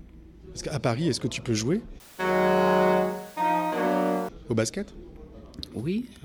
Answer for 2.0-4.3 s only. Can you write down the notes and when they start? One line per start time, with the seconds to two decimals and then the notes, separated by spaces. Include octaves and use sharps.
2.20 D#2 F#3 G#3
3.37 F3 D#4
3.72 F#3 A#3 B3 D4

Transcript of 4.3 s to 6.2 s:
au basket? Oui,